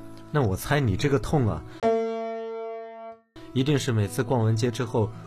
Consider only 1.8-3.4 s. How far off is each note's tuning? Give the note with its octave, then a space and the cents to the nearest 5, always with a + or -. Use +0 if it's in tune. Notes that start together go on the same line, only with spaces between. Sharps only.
A3 +45